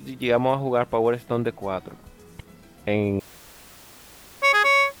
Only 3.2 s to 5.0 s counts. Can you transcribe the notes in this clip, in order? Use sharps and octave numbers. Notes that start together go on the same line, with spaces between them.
C#5
G#4
C#5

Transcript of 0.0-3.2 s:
llegamos a jugar Power Stone de 4 en